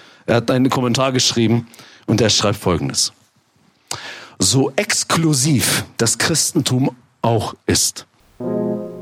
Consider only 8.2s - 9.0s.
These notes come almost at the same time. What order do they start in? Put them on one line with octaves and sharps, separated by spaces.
B2 F3 G#3